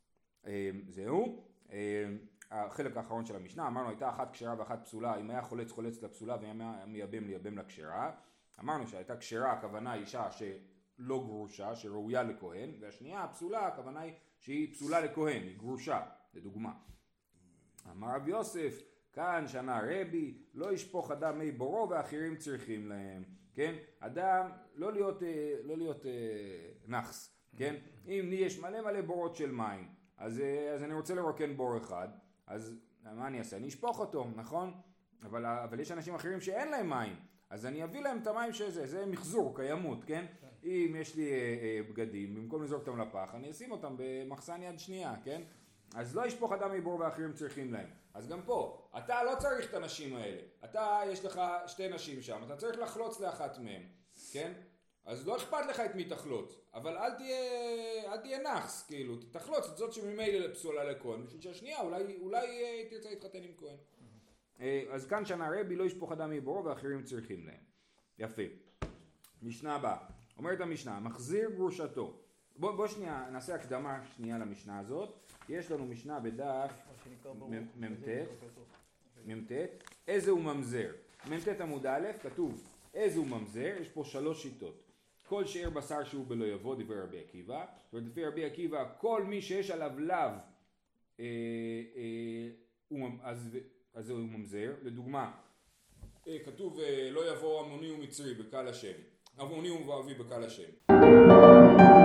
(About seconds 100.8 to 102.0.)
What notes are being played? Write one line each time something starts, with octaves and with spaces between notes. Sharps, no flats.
B1 G4
A#4
B2
F#3 D5
B2 D5
F#3
F#3 G5